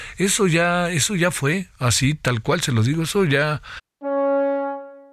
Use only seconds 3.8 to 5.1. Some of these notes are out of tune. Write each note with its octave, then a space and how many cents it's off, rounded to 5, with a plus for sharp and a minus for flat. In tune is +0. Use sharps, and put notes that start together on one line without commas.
C#4 +5